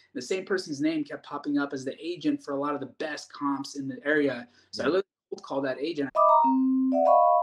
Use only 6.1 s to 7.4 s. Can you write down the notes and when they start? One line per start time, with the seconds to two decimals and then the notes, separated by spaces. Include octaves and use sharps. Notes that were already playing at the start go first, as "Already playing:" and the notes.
6.15 D#5 E5 B5 D6 D#6
6.29 A#5
6.44 C4
6.92 D5 E5 F#5
7.05 D#5 F5 B5 C#6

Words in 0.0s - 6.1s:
The same person's name kept popping up as the agent for a lot of the best comps in the area. So yeah. I looked, called that agent.